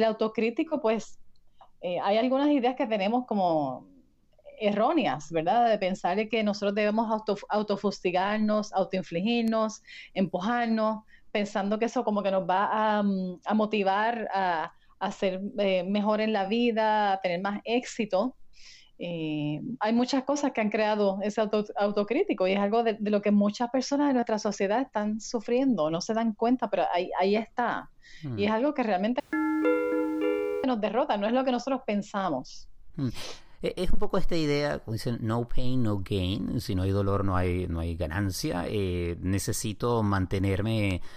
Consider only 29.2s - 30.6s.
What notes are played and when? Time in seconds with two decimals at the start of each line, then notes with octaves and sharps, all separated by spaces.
29.33 D#4
29.62 G#4 B4
29.92 D#4
30.21 G#4 B4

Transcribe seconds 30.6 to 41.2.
nos derrota, no es lo que nosotros pensamos. Mm. E-, es un poco esta idea, como dicen, no pain, no gain. Si no hay dolor, no hay, no hay ganancia. Eh, necesito mantenerme